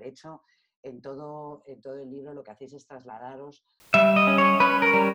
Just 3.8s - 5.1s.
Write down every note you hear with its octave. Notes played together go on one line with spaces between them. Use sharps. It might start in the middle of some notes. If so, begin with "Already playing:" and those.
G3 E5
D#5
C#4
C#5
C#4 B4
A#4
G3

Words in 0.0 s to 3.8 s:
De hecho, en todo, en todo el libro lo que hacéis es trasladaros